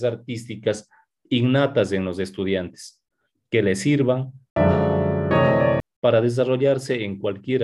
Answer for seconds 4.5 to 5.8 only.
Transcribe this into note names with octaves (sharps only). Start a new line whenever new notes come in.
F#2 D3 F3 G#3 D5 E5
C3 E3 A3 C#5 D#5
D5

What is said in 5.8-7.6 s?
para desarrollarse en cualquier